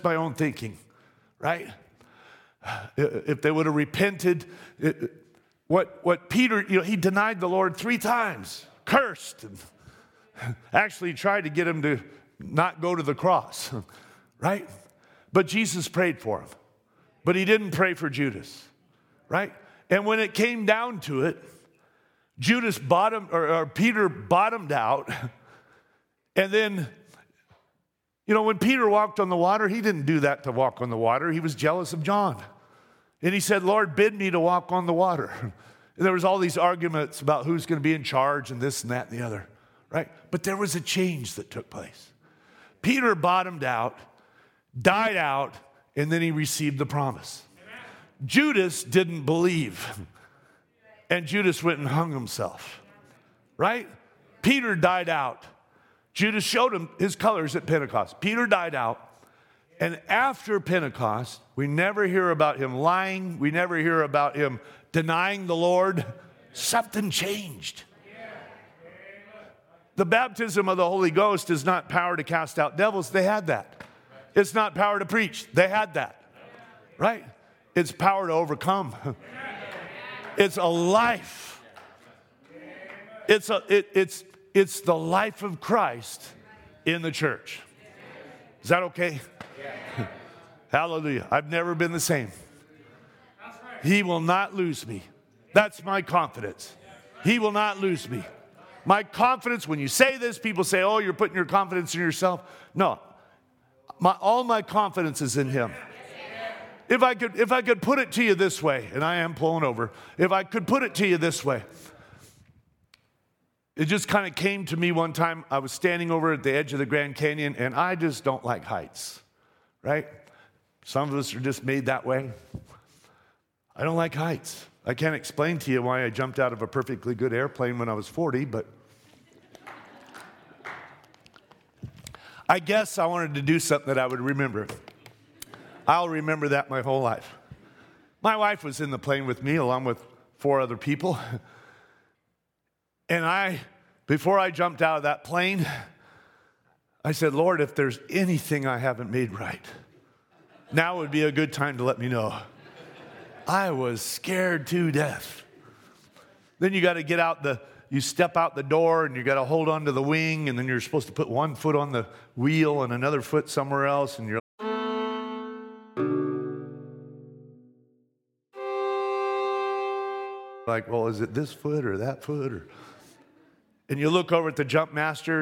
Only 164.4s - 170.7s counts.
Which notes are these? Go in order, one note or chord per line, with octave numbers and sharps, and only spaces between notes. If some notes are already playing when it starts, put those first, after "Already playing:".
A3 B3
B2 D3
G4 C5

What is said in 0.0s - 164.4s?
my own thinking, right? If they would have repented, what, what Peter, you know, he denied the Lord three times, cursed, and actually tried to get him to not go to the cross, right? But Jesus prayed for him. But he didn't pray for Judas, right? And when it came down to it, Judas bottomed, or, or Peter bottomed out. And then, you know, when Peter walked on the water, he didn't do that to walk on the water. He was jealous of John. And he said, Lord, bid me to walk on the water. And there was all these arguments about who's going to be in charge and this and that and the other, right? But there was a change that took place. Peter bottomed out died out, and then he received the promise. Judas didn't believe, and Judas went and hung himself, right? Peter died out. Judas showed him his colors at Pentecost. Peter died out. And after Pentecost, we never hear about him lying. We never hear about him denying the Lord. Something changed. The baptism of the Holy Ghost is not power to cast out devils. They had that. It's not power to preach. They had that, right? It's power to overcome. It's a life. It's, a, it, it's, it's the life of Christ in the church. Is that okay? Hallelujah. I've never been the same. He will not lose me. That's my confidence. He will not lose me. My confidence, when you say this, people say, oh, you're putting your confidence in yourself. No, my, all my confidence is in Him. If I, could, if I could put it to you this way, and I am pulling over, if I could put it to you this way, it just kind of came to me one time. I was standing over at the edge of the Grand Canyon, and I just don't like heights, right? Some of us are just made that way. I don't like heights. I can't explain to you why I jumped out of a perfectly good airplane when I was 40, but I guess I wanted to do something that I would remember. I'll remember that my whole life. My wife was in the plane with me along with four other people. And I, before I jumped out of that plane, I said, Lord, if there's anything I haven't made right, now would be a good time to let me know. I was scared to death. Then you got to get out the, you step out the door and you got to hold on to the wing, and then you're supposed to put one foot on the wheel and another foot somewhere else, and you're